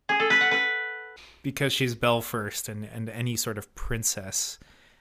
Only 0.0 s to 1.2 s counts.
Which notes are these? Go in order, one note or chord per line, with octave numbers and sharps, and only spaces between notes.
G#4
A4
B4
F#5
B4